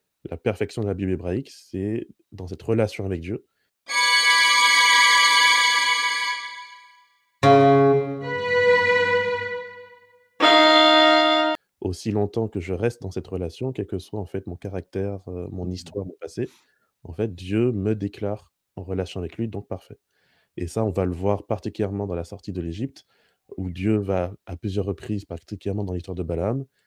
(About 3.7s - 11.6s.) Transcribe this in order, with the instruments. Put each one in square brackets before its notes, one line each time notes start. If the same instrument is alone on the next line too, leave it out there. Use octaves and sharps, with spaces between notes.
[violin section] B5 D6 G#6 B6 C#7
[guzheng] C#3
[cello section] B4
[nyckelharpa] D#4 F5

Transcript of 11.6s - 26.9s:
aussi longtemps que je reste dans cette relation, quel que soit en fait mon caractère, mon mmh histoire, mon passé, en fait, Dieu me déclare en relation avec lui, donc parfait. Et ça, on va le voir particulièrement dans la sortie de l'Égypte, où Dieu va, à plusieurs reprises, particulièrement dans l'histoire de Balaam,